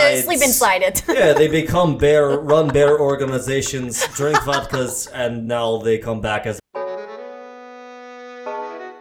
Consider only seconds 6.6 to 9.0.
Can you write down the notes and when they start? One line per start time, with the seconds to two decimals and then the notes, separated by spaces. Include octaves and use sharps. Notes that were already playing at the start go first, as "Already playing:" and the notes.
6.75 F#3 A4 C#5 G#5 B5
6.85 F#3
6.96 G#3
7.07 A3
7.18 B3
8.46 G#4 B4 D#5 A5 C#6
8.60 D#4
8.69 E4
8.79 F#4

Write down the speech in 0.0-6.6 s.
they sleep inside it. yeah, they become bear, run bear organizations, drink vodkas, and now they come back as